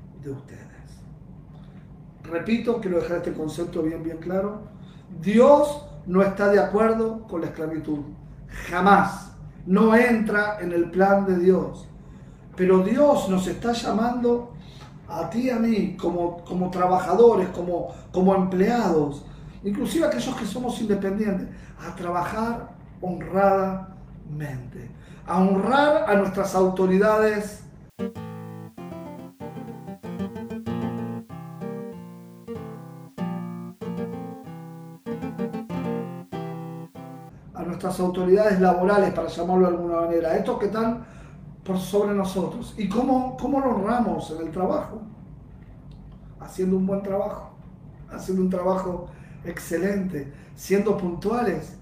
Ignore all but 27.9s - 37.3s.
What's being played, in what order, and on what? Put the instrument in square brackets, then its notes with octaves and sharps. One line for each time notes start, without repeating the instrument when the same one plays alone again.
[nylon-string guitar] G3 A#3
A2 E3
C3 F3 F4
E4
D4
C4 E4
C3 A#3 D4
E3
A3 C4
A#3
A3
G3
A#2 F3 A3
G3 A#3
A3
A3
A#2 A3
F3
A3 C4
A3
C3 E3
G3 A#3
A#2 F3
A#3
C3 E3 A3
A#2 F3 G3
A#2 A3
F3
G3 A#3
A3 C4
C3 E3
C3 E3 A#3 D4
A3 C4
G3 A#3
A3 C4
F3 D4
C3 C4
A#3 D4
C3 E3 E4 G4
C3 E3 C4 E4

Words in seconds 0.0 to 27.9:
de ustedes. Repito, quiero dejar este concepto bien, bien claro. Dios no está de acuerdo con la esclavitud. Jamás. No entra en el plan de Dios. Pero Dios nos está llamando a ti y a mí como, como trabajadores, como, como empleados, inclusive aquellos que somos independientes, a trabajar honradamente, a honrar a nuestras autoridades